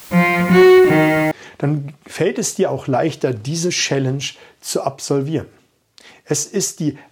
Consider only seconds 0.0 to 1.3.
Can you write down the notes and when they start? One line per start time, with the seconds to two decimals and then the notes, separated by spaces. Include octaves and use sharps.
0.12 F3
0.52 F#4
0.87 D#3